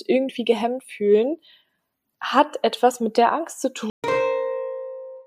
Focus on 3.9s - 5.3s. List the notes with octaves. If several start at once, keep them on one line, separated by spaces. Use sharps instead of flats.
A#4 C5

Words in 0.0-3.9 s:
irgendwie gehemmt fühlen, hat etwas mit der Angst zu tun.